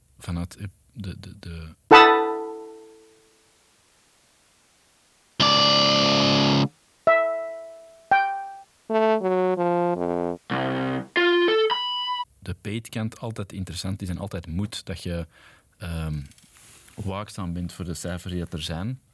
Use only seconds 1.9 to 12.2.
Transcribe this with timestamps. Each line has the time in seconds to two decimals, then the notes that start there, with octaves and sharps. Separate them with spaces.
1.91 E4 A4 F#5 A5 B5 D#6
5.40 C#2 D5
7.07 E5
8.12 G5
8.90 A3
9.22 F#3
9.57 F3
9.96 F2
10.51 C2
11.17 F4
11.48 A4
11.71 B5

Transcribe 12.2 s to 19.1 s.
de paid kant altijd interessant is en altijd moet dat je um, waakzaam bent voor de cijfers die er zijn.